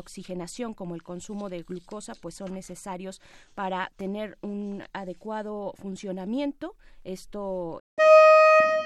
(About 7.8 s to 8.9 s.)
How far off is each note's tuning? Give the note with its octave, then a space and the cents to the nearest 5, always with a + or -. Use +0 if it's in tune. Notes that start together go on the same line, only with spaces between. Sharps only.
D#5 +10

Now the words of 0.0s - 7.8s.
oxigenación como el consumo de glucosa pues son necesarios para tener un adecuado funcionamiento. Esto